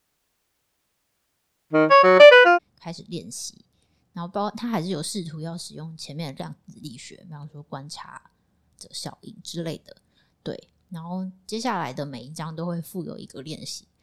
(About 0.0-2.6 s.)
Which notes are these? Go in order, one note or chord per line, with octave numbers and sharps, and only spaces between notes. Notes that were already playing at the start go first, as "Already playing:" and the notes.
D#3
C#5
F#3
D5
B4
F4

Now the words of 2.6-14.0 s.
开始练习，然后包括他还是有试图要使用前面的量子力学，比方说观察者效应之类的。对，然后接下来的每一章都会附有一个练习，